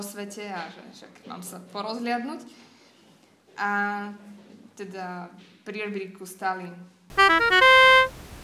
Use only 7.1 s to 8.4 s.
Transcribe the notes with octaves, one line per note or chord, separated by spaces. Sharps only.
G4
E4
A#4
F#4
C5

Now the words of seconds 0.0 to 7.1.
svete a že však mám sa porozhliadnúť. A teda pri rebríku stali